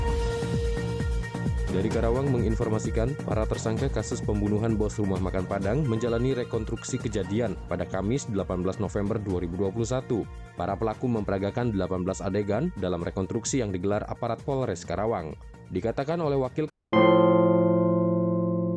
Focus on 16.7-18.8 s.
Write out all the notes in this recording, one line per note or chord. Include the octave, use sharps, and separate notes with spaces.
A2 F3 C6